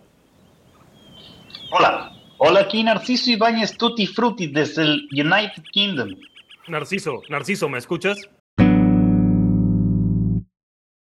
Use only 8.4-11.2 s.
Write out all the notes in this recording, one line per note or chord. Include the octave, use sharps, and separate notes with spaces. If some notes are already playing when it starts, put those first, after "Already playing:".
A1 F#3 B3 D4